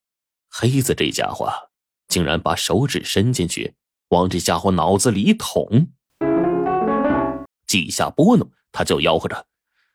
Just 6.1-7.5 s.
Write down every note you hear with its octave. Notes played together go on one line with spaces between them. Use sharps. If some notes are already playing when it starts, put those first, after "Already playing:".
C#3 E4
F3
F4
C#3
F3 F#4
A3
C#4
C4
D4
C2 C#4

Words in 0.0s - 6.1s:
黑子这家伙竟然把手指伸进去，往这家伙脑子里一捅，